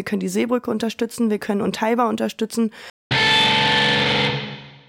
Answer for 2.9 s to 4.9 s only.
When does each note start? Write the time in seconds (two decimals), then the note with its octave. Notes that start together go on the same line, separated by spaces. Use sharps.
3.12 C#2 A4